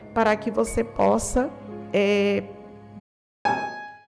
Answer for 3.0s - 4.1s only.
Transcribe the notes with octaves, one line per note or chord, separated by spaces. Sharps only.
G#5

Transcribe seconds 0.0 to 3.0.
Para que você possa é,